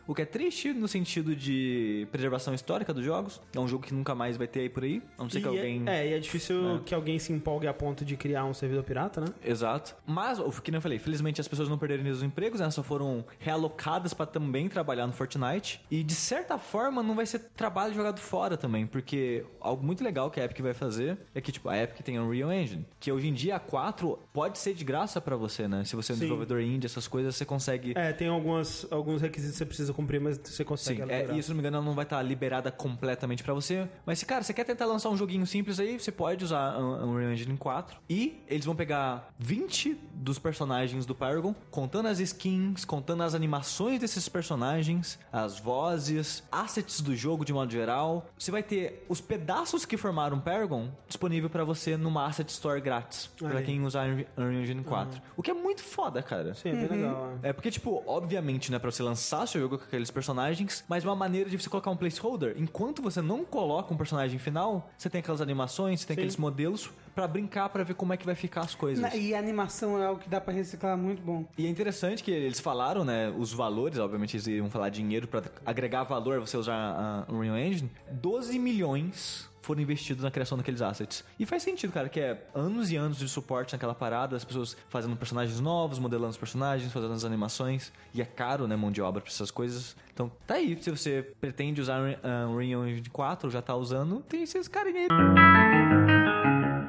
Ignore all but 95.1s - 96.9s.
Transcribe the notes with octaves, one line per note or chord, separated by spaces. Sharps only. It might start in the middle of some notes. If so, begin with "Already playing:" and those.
Already playing: E3
F#2
E4
A3
D#3
G#2
D#4
G#3
C#3
C#2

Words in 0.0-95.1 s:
O que é triste no sentido de preservação histórica dos jogos. É um jogo que nunca mais vai ter aí por aí, a não ser que E alguém. É, é, e é difícil É. que alguém se empolgue a ponto de criar um servidor pirata, né? Exato. Mas, o que nem eu falei, felizmente as pessoas não perderam os empregos, né? Só foram realocadas pra também trabalhar no Fortnite. E de certa forma não vai ser trabalho jogado fora também, porque algo muito legal que a Epic vai fazer é que, tipo, a Epic tem Unreal Engine, que hoje em dia a 4 pode ser de graça pra você, né? Se você é um Sim. desenvolvedor indie, essas coisas, você consegue. É, tem algumas, alguns requisitos que você precisa cumprir, mas você consegue Sim, é, e se não me engano, ela não vai estar liberada completamente pra você. Mas, se, cara, você quer tentar lançar um joguinho simples aí, você pode usar Unreal Engine 4. E eles vão pegar 20 dos personagens do Paragon, contando as skins, contando as animações desses personagens, as vozes, assets do jogo de modo geral. Você vai ter os pedaços que formaram Paragon disponível pra você numa Asset Store grátis, pra Aí. quem usar Unreal Engine 4. O que é muito foda, cara. Sim, é bem legal. é. É porque, tipo, obviamente, né, pra você lançar seu jogo com aqueles personagens, mas uma maneira de você colocar um placeholder. Enquanto você não coloca um personagem final, você tem aquelas animações, você tem Sim. aqueles modelos pra brincar, pra ver como é que vai ficar as coisas. Na- E a animação é algo que dá pra reciclar muito bom. E é interessante que eles falaram, né, os valores, obviamente eles iam falar dinheiro pra agregar valor você usar a Unreal Engine. 12 milhões foram investidos na criação daqueles assets. E faz sentido, cara, que é anos e anos de suporte naquela parada, as pessoas fazendo personagens novos, modelando os personagens, fazendo as animações. E é caro, né, mão de obra pra essas coisas. Então, tá aí. Se você pretende usar a Unreal Engine 4, já tá usando, tem esses carinha aí